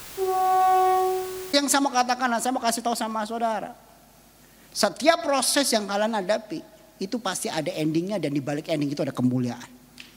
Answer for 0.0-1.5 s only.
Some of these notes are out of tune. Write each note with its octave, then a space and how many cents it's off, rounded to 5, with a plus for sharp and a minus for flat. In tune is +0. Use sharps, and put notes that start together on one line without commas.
F#4 +15